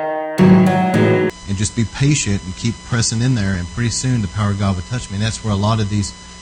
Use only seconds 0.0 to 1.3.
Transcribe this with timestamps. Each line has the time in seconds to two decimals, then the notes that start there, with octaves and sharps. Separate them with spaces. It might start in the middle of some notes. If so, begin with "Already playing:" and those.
Already playing: D#3
0.38 G#2 D#3 E3 F#3
0.66 F#3
0.94 A2 E3 F#3 G#3 D#4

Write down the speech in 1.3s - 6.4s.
and just be patient and keep pressing in there. And pretty soon the power of God would touch me. And that's where a lot of these